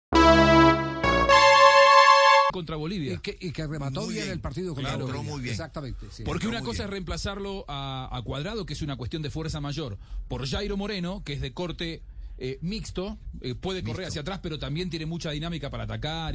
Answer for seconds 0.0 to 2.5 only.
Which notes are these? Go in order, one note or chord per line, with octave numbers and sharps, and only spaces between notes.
C#2 E4
A#1 C#5
C#5 A5 C6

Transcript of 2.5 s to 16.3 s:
contra Bolivia y que, y que remató bien, el partido contra Bolivia. Muy bien. Exactamente. Porque una cosa es reemplazarlo a, Cuadrado, que es una cuestión de fuerza mayor, por Jairo Moreno, que es de corte eh, mixto, eh, puede correr hacia atrás, pero también tiene mucha dinámica para atacar